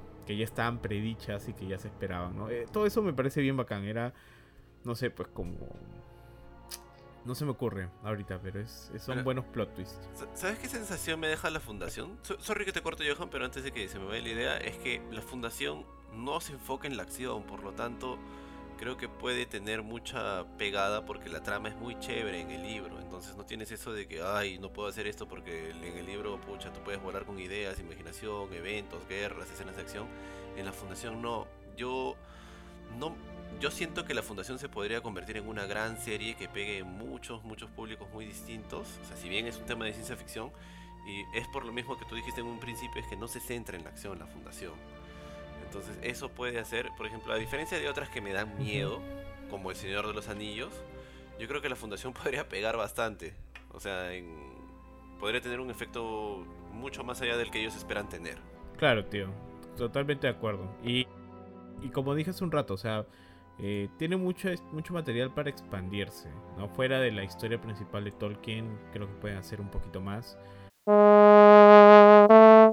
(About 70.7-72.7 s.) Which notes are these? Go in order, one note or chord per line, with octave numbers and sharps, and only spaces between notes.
G#3
A3